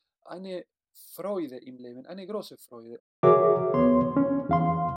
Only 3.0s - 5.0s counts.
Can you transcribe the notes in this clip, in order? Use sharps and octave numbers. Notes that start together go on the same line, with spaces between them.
F#4 G#4 A#4 C#5 E5 D6
D#2 B3 C#5 C6
C#4
E2 F5 C6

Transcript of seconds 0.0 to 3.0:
eine Freude im Leben, eine große Freude.